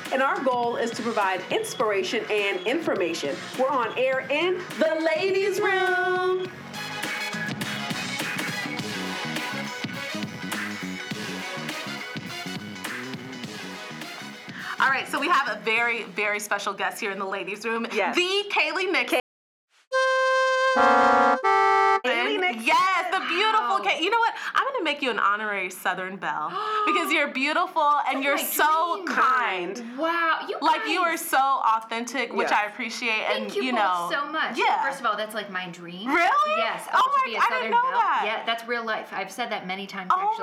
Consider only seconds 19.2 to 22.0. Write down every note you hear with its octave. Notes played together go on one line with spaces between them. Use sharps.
C5
A#3 B3 C#4
G4 A4